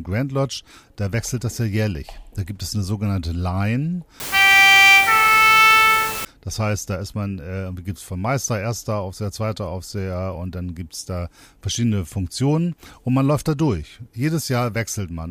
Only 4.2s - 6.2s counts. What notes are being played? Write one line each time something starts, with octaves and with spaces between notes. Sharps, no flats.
G4
A4